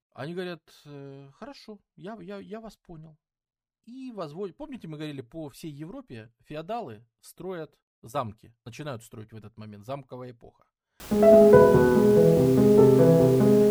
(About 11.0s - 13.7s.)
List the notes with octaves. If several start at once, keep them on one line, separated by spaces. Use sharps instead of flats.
G#3
E5
G#3
B2 B4
B2
G#3
E3
C3
G#3
C3 A4
E3
C3
G#3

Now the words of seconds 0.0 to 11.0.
они говорят, «Э, хорошо, я, я, я вас понял. И возводят, помните, мы говорили, по всей Европе феодалы строят замки, начинают строить в этот момент, замковая эпоха.